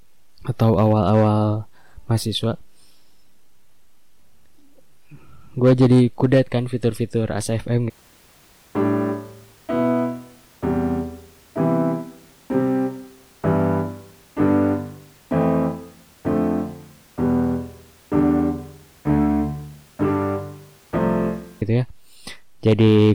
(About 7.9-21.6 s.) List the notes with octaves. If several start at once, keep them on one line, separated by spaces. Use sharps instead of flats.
A2 G3 D4
B2 B3 E4
E2 C3 G3
C3 E3 G3 B3 E4
C3 G3 C4
G2 E3 G3 B3 E4
G2 D3 G3 B3 D4
F2 E3 A3 C4
F2 D3 F3 A3
E2 B2 G3 B3
E2 D3 G3 D4
D2 D3 A3
G2 D3 G3 D4
C2 C3 F3 A3